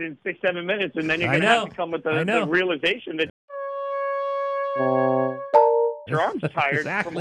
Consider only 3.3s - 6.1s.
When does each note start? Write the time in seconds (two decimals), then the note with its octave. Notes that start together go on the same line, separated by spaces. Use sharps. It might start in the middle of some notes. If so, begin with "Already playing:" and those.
3.52 C#5
4.78 C3
5.54 A#4 D5 A5 A#5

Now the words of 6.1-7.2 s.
your arm's tired Exactly. from